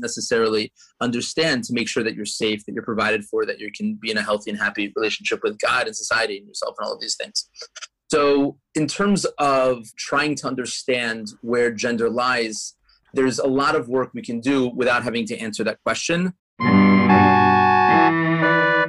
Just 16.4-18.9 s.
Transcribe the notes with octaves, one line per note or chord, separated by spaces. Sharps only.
G2 B2 C6
F#4 G#5 A5
E3
B4 D5